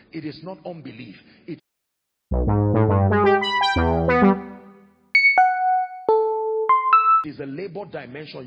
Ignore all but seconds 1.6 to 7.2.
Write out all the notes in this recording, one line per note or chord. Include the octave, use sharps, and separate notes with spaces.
B1
G#2
A2
G2
G#3
G4
B5
G5
E2
B3
G3
C#7
F#5
A4
C6
E6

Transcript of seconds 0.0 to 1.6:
It is not unbelief. It